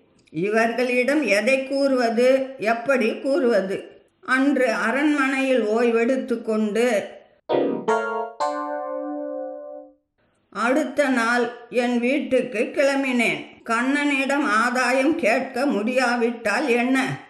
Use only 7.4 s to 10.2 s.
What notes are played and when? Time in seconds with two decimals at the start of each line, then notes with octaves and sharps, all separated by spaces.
7.49 C#3 F3 G3 A#3 B3 D#4
7.88 A3 A#4 C#5 F5 F6
8.40 D4 C5 D5 F#5